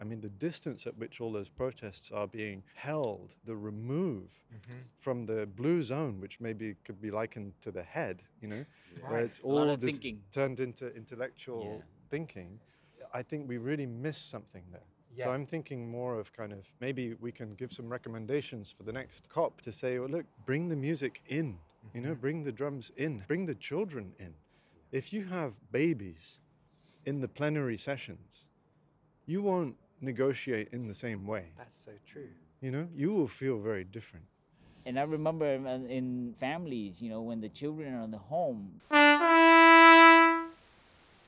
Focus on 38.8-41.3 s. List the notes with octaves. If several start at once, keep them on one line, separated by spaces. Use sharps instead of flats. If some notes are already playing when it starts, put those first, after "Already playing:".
D4
E4